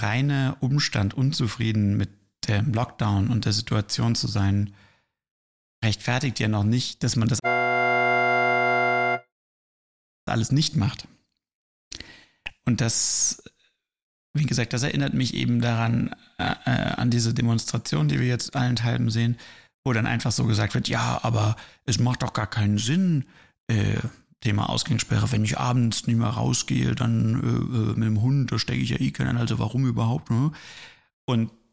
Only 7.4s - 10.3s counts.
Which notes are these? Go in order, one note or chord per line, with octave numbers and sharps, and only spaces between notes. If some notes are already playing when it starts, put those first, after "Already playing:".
B2 F5